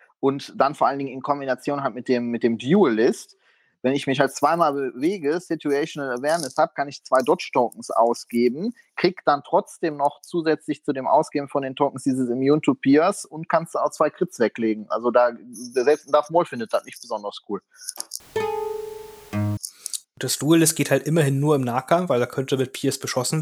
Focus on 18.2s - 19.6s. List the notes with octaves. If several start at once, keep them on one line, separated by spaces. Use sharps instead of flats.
G#4 A4
G#2